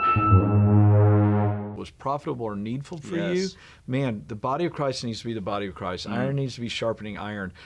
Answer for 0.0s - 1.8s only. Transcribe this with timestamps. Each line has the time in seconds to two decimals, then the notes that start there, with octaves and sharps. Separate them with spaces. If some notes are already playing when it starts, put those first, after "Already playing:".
Already playing: E6
0.16 G#2
0.30 F#2
0.40 G#2